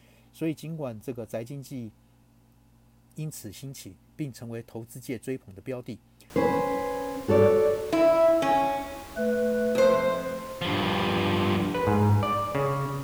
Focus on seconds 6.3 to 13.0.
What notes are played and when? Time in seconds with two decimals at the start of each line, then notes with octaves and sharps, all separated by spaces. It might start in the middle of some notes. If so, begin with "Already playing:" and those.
6.36 C#4 B4 C5
7.28 F#4 A4 C#5 D5
7.93 E4
8.42 C#4
9.17 A3 B4
9.75 F2 C5
10.62 G2 F3
11.74 B4
11.87 G#2
12.23 D5
12.55 C#3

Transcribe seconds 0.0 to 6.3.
所以尽管这个宅经济。因此兴起，并成为投资界追捧的标的。